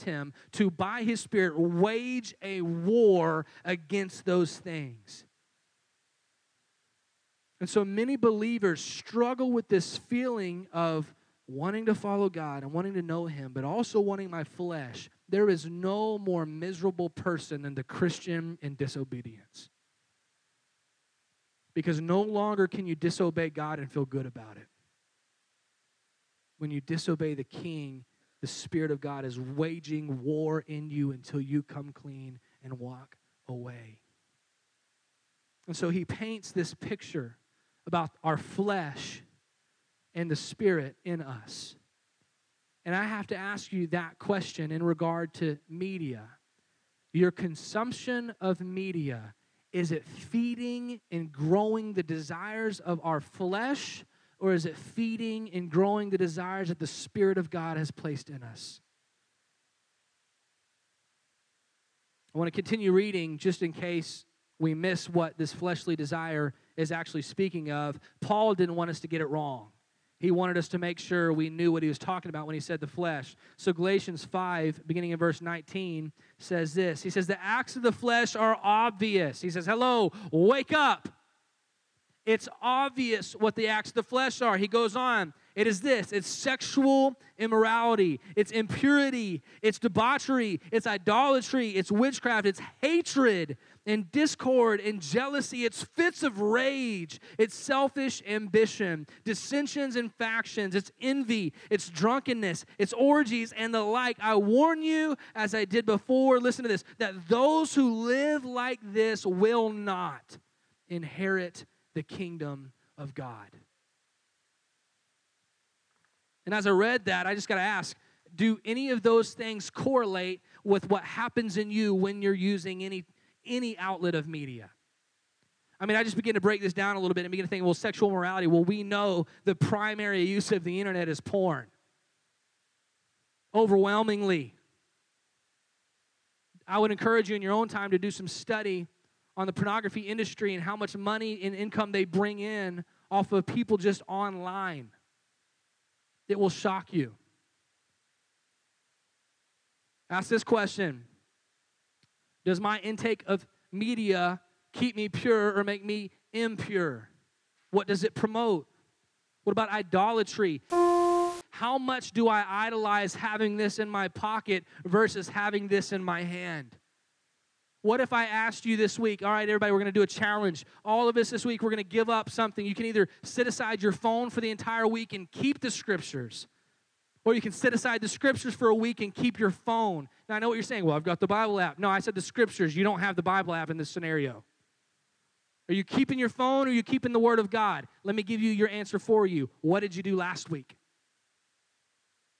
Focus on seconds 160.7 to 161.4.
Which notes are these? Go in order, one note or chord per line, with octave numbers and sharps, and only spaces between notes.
F4